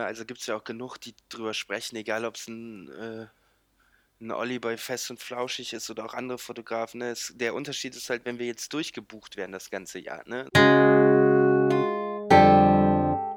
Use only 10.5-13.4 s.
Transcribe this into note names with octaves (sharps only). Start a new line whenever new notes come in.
C#3 G#3 F#4
F4
F2 D3 F3 G3 G4 A4